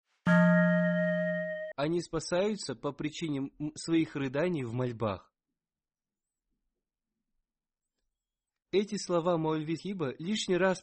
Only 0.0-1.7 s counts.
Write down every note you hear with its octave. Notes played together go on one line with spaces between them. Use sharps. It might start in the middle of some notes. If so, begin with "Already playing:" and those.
F3 D#5 F6 G#6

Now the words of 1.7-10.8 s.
они спасаются по причине своих рыданий в мольбах. Эти слова Маульви Хиба лишний раз